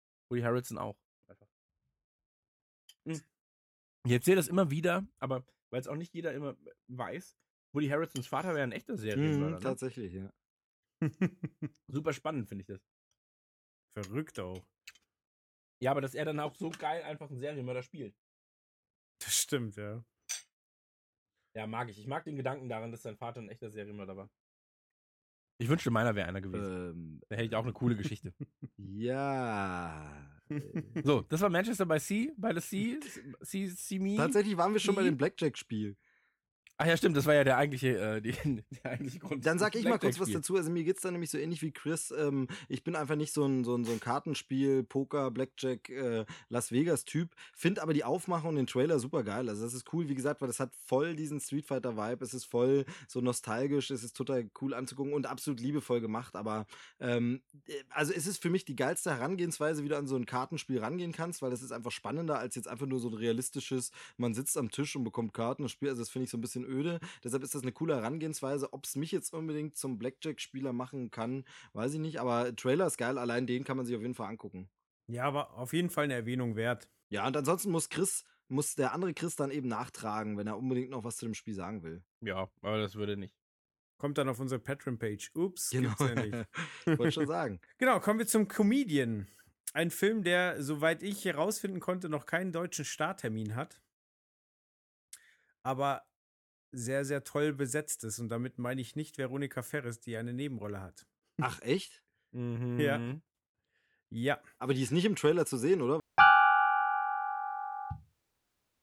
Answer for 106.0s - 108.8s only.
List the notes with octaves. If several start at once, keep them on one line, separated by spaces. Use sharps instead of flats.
G5 G#5 D6 F6 F#6